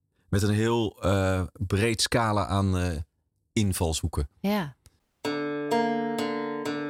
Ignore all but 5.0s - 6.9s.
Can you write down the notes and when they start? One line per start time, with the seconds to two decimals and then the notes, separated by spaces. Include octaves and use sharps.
5.25 D3
5.71 A#3
6.18 D3
6.65 D3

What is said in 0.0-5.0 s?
Met een heel uh, breed scala aan uh, invalshoeken. Ja.